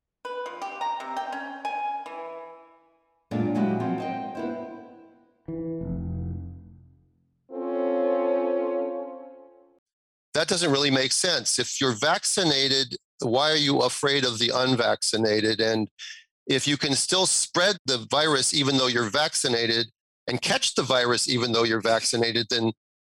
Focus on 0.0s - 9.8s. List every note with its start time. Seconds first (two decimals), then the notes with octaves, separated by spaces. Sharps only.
0.25 B4
0.46 F3
0.62 G4
0.81 A#5
1.00 C3
1.17 G5
1.32 C#4
1.65 G#5
2.06 E3
3.31 F#2 A#2 G#3 D4
3.55 F#3 G#3 E4 F#4 G4
3.80 F3 F#3 C4
3.98 C5 D#5 G5
4.35 B3 E4 C5
5.48 E3
5.81 F1
7.51 C4 C#4 F4 A4